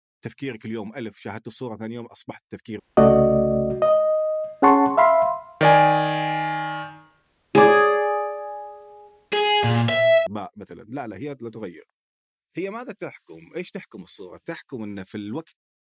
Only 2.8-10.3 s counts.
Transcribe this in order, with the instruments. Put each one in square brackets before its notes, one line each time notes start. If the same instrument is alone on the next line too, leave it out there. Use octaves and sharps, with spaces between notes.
[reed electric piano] C2 C#3 A3 F#4 D5 D#5
D#5
C#4 G#4 F#5 A5 C6 C#6
E5 F5 B5 C6
[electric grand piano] D#3 D5 G#5
[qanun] G#4 D5
[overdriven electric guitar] G#4
A#2
E5